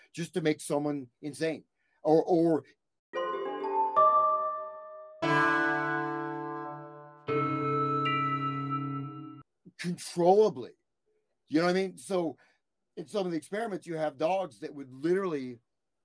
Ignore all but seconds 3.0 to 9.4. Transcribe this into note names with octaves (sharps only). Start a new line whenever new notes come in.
F4 A4 C5 C6
G4
D4
G4 A5
D#5 D6
D3 E4
C#3 D#4 A4 E6
B6 D7 F7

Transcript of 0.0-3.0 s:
just to make someone insane or, or